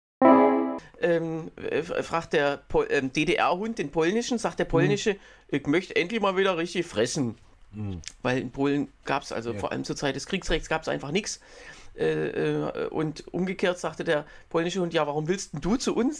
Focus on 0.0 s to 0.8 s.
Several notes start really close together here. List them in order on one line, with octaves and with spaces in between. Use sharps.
C4 E4 D5 G#4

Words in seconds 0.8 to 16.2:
ähm, äh, fragt der ähm, DDR-Hund den polnischen, sagt der polnische, mhm. ich möchte endlich mal wieder richtig fressen. Mhm. Weil in Polen gab es, also ja. vor allem zur Zeit des Kriegsrechts, gab es einfach nichts. Äh, äh, und umgekehrt sagte der polnische Hund, ja, warum willst du zu uns?